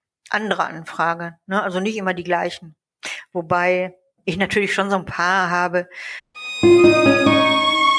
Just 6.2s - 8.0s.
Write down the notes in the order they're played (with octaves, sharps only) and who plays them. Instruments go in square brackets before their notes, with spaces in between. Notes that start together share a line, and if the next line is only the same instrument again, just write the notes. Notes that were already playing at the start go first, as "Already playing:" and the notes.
[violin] D#6
[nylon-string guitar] F4
D#4
C#4
[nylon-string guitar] D#4 [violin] C#6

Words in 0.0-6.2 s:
andere anfrage, ne? also nicht immer die gleichen. Wobei ich natürlich schon so ein paar habe,